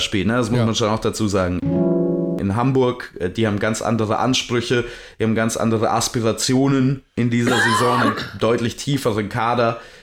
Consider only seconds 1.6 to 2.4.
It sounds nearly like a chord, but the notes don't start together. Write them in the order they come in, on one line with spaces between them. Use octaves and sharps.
C#4 E3 F3 E4 G3